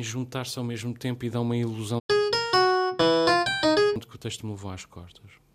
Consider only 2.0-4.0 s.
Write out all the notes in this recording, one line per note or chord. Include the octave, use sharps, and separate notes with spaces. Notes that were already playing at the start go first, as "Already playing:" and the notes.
G#4
A#4
F#4
E3
F4
G5
D#4
G#4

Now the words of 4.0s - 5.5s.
de que o texto me levou às costas.